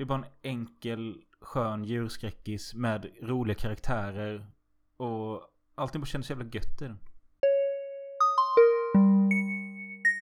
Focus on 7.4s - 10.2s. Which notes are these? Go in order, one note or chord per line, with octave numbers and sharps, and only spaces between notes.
C#5
D#6
C6
A#4
G3
C#7
A#6